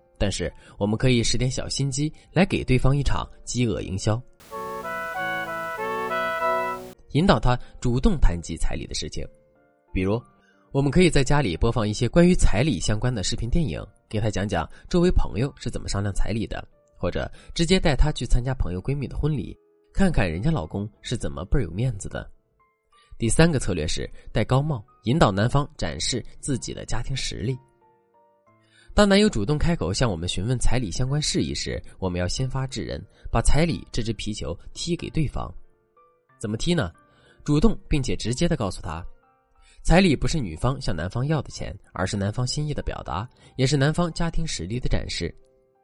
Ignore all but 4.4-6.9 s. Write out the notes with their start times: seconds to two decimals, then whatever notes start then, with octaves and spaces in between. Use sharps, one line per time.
4.51 B2 F#3 A4 C#5
4.82 B4 E5
5.13 A2 E3 C#5 F#5
5.45 B4 E5
5.76 B2 F#3 A4 C#5
6.08 B4 E5
6.39 B2 F#3 B4 E5